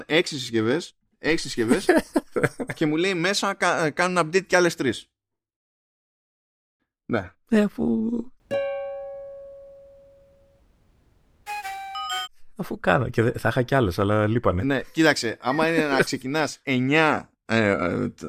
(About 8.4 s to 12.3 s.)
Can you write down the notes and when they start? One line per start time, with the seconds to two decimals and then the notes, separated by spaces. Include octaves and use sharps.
8.51 C#5 G5
11.47 G#5
11.64 G5
11.95 D#6
12.10 F#5 G7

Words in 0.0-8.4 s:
Έξι συσκευές. Έξι συσκευές. και μου λέει μέσα κάνουν update και άλλες τρεις. Ναι. Ε, αφού